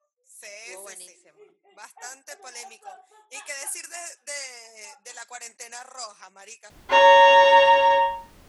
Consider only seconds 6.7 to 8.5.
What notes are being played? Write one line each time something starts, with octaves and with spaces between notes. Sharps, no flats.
C#5 A#5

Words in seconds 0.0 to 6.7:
sí, buenísimo. Bastante polémico. Y qué decir de, de, de, la cuarentena roja, marica.